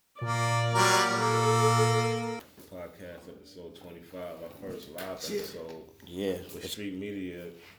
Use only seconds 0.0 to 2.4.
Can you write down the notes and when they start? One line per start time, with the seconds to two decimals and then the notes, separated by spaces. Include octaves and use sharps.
0.21 A#2 A#3 D5
0.74 F#3 G3 A#4
1.18 A#3 A4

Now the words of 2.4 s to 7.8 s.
Podcast episode 25, our first live episode Yeah. with Street Media.